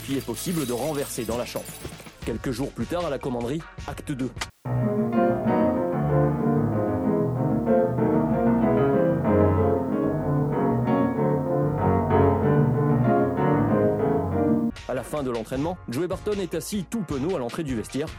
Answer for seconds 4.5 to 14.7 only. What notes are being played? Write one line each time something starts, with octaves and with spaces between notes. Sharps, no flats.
B1
B2 G#3
A#2
G3 C4 F4
A#1
A#2 F#3 B3 D#4
F2
C3 F3
D2
D3 F3
D#2
D3 G3 A#3
A1
G#2 F3
F2
C3 E3 G#3 B3
E1
D2 C3 D#3
A#2
F3 A3 C4 F4
E1
D#2 D#3 F#3 A3
C2
A#2 F3 A#3
C2
B2 G#3 B3 E4
C#3
E3 G3 C4
F#1
F#2 D#3 G#3 C4
F#2
C#3 F3 A3
C3
D#3 G#3 C#4
G1
F2 D3
F1
D#2 C#3 F#3 B3
B1
B2 F#3 A#3 C#4
F2
D3 F#3 A3 C4
F2
D3 F3
G#1
F#2 C#3 F#3 A#3
G1
F#2 C#3 F#3 A3
F1
D#2 D3 G3
E1
D#2 D3
B1
B2 G#3 C#4 F4
F2
D3 F#3 A#3 D4
A1
G#2 D#3 G#3 C4
F1
E2 C#3 E3 A3
F#2
D#3 G3 A#3 D4
A#2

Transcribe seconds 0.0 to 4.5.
qui est possible de renverser dans la chambre. Quelques jours plus tard à la commanderie, acte 2.